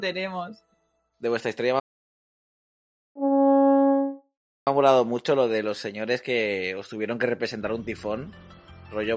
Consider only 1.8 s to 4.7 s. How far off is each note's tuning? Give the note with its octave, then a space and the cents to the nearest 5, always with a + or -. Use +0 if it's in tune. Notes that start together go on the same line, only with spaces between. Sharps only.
C#4 -15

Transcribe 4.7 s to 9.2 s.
ha molado mucho lo de los señores que os tuvieron que representar un tifón, rollo